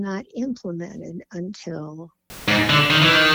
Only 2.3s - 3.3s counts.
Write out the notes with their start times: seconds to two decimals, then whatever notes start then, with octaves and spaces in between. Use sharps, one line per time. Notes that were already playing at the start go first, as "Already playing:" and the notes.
2.48 G#2
2.70 D3
2.90 D#3
3.02 E3
3.12 D#3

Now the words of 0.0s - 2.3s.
not implemented until